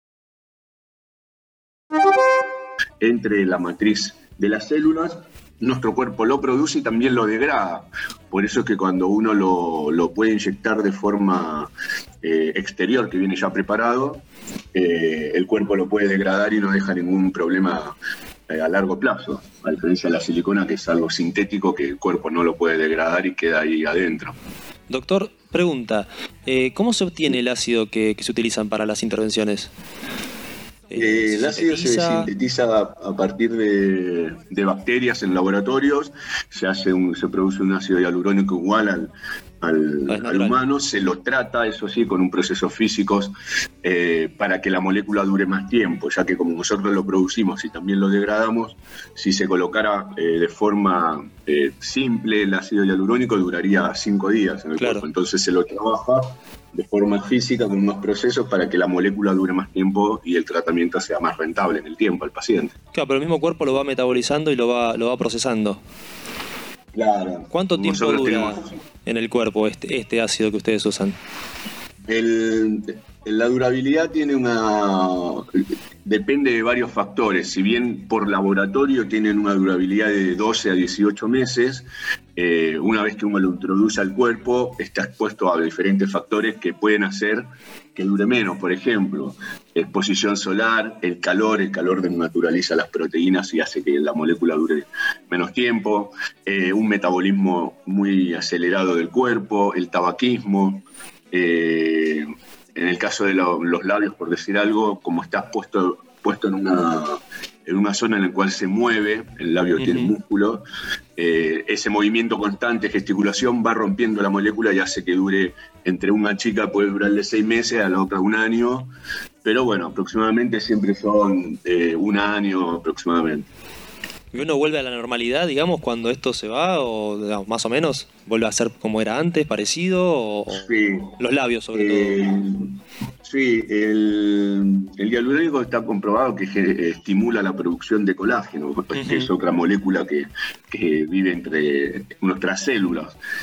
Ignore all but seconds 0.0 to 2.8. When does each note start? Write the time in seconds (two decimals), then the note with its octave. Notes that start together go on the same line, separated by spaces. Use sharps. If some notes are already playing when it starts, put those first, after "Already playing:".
1.92 D#4
1.98 G5
2.05 G4
2.11 G5
2.17 C5